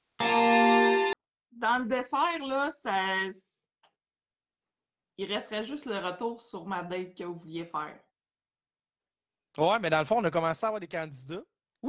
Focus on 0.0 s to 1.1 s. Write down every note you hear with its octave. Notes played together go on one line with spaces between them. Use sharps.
A#3 F4 G4 A5 A#5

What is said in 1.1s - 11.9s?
dans le dessert, là, ça. Il resterait juste le retour sur ma date que vous vouliez faire. Ouais, mais dans le fond, on a commencé à avoir des candidats.